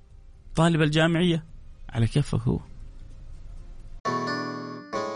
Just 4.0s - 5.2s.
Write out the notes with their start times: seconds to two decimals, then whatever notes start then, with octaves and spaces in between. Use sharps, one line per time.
4.05 E2 B2 A3
4.27 D4
4.93 A2 G#3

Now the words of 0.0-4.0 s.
طالب الجامعية. على كيفك هو